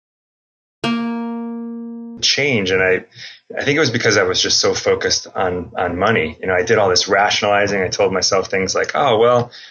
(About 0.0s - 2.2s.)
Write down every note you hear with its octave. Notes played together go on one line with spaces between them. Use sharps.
A#3